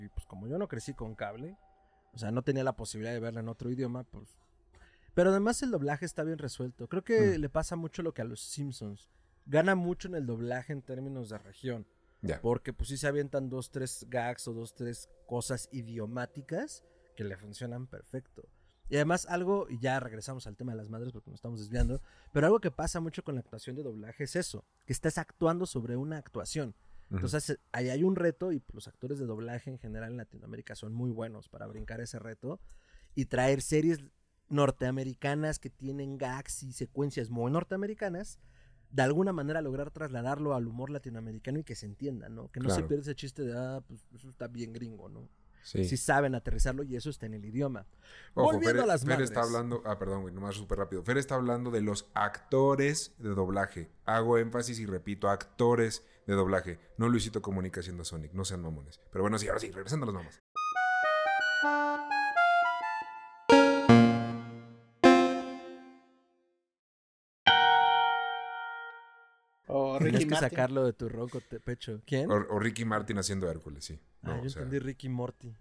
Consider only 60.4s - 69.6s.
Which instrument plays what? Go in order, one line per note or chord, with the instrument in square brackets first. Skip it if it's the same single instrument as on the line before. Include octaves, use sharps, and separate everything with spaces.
[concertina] D#6
F#5
D#5
G5
F#6
D4
G#5
F5
B5
A5
[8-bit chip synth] C#4 A#4
A#2 A#3
C4 F4
[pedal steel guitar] A#4 F#5 G5